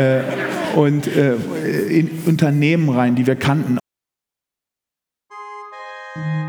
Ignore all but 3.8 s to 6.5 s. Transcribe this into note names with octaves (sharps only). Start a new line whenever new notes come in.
G#4 C6
C5 D#5 G#5
D#3